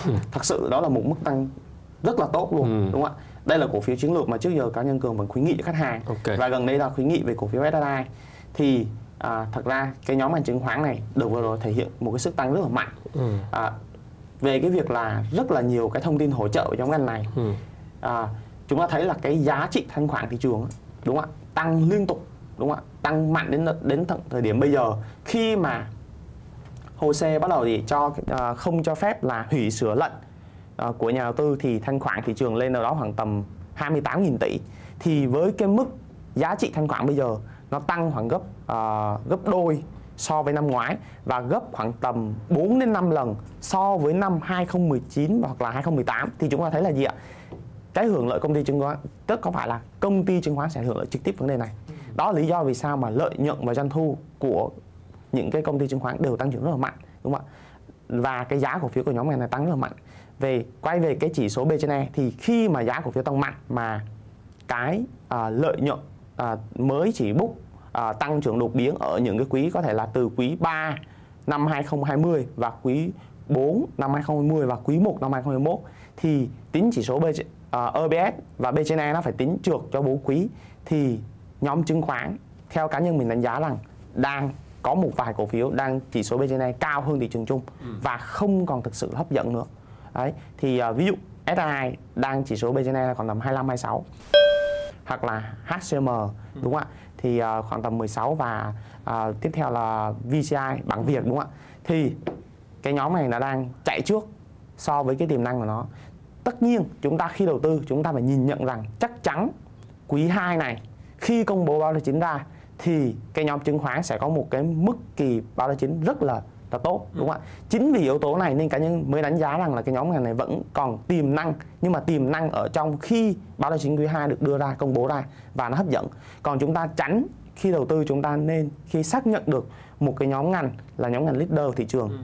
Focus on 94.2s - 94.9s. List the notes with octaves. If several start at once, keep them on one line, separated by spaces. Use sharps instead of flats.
D5